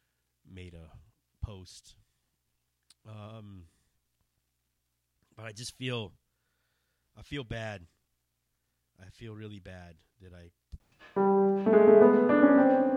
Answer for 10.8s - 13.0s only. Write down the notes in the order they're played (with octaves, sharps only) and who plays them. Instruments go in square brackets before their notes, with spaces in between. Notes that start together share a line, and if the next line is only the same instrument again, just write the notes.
[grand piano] G3
A3
G#3
A3
B3
D4
C#4
C4